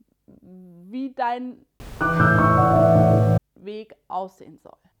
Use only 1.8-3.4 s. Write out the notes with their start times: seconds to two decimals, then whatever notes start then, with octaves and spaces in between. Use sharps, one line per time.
2.01 E3 D6 F#6
2.19 A2 E6 G6
2.38 A2 C#6 E6
2.57 A2 D5 F#5
2.72 E5
2.75 E3 D5 F#5
2.95 A2
3.13 E3